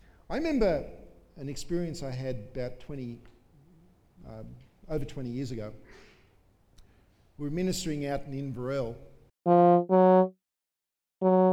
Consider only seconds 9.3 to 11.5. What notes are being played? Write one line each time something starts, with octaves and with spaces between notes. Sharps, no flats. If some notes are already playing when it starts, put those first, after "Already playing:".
F3
F#3
F#3